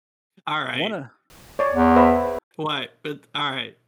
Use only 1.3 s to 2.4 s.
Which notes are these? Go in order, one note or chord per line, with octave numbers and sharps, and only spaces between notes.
C#5 D5
E2
B4 C5 E5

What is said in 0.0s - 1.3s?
All right. Wanna...